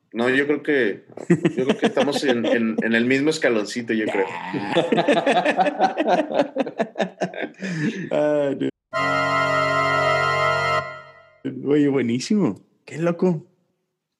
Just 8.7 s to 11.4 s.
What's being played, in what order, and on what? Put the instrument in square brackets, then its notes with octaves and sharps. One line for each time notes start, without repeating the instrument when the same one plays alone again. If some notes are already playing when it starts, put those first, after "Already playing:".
[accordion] F#2 C#3 D#5 E5 C6 F6